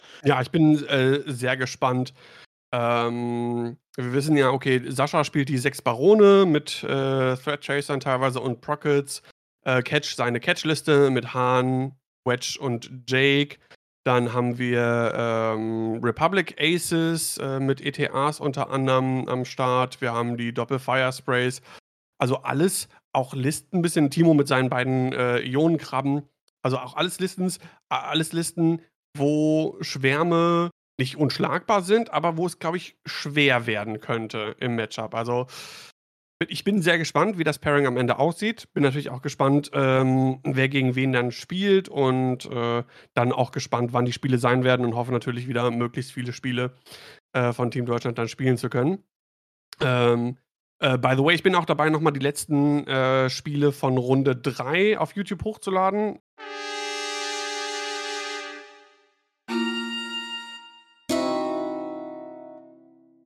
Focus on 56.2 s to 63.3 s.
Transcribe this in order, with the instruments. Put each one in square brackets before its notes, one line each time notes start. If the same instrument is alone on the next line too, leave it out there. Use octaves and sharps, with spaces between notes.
[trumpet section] D4 G4 G#4
[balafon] A#3 E4 F4 [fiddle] A#5 F6
[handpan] C4 E4 [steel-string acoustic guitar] D#4 F#4 E5